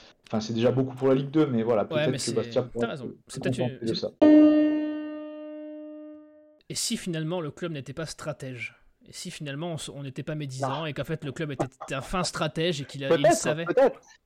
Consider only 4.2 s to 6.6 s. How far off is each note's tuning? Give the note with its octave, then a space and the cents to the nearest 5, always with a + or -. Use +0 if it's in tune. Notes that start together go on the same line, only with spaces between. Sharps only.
D#4 -45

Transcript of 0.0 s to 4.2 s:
Enfin, c'est déjà beaucoup pour la Ligue 2, mais voilà, peut-être que Bastia pourra se contenter de ça.